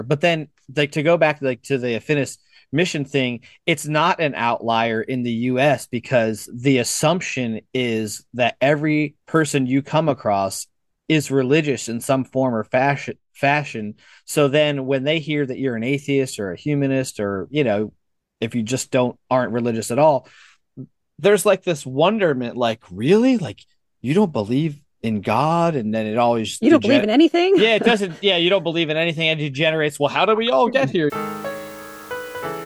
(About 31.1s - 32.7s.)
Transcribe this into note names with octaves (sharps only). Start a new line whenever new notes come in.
G#2 D#3 A4
C#5
B4
B4
C#3 E3 A4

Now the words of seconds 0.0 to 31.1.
But then, like, to go back like to the Affinis mission thing, it's not an outlier in the US because the assumption is that every person you come across is religious in some form or fashion fashion so then when they hear that you're an atheist or a humanist or you know if you just don't aren't religious at all there's like this wonderment like really like you don't believe in god and then it always you don't believe in anything? Yeah it doesn't yeah you don't believe in anything. And degenerates. Well how do we all get here?